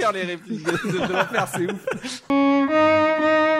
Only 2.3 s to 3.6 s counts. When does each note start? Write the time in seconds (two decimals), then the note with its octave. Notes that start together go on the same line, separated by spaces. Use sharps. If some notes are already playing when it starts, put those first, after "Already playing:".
Already playing: C#4
2.71 D#4
3.21 D#4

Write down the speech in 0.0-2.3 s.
cœur les répliques de, de, de l'enfer, c'est ouf.